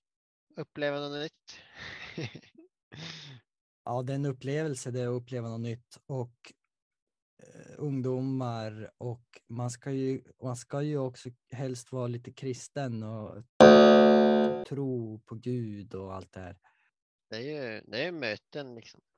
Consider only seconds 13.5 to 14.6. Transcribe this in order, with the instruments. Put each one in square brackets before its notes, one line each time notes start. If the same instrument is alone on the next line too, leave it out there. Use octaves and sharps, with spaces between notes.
[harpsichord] D2